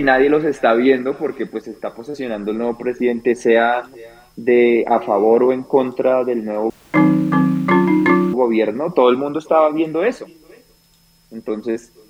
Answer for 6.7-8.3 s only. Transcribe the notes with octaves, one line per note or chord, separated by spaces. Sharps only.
D#3 F#3 C4 D#4
D#3 F#3 C4
F#3 C#4 F4
D#4
F#3 C#4 F4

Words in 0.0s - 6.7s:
nadie los está viendo porque pues está posesionando el nuevo presidente, sea de a favor o en contra del nuevo